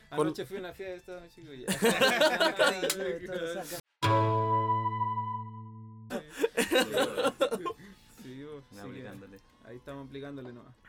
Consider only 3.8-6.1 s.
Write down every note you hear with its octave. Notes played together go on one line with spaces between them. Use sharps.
A2 E4 B5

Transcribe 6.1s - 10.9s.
Sí, bo, No, sí, aplicándole. ahí estamos aplicándole nomás.